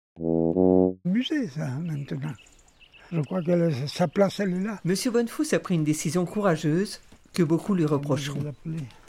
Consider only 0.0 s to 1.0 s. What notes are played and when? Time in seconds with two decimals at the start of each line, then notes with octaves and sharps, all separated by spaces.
0.19 E2
0.54 F#2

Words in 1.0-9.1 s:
musée, ça, maintenant. Je crois que sa place, elle est là. Monsieur Bonnefous a pris une décision courageuse que beaucoup lui reprocheront.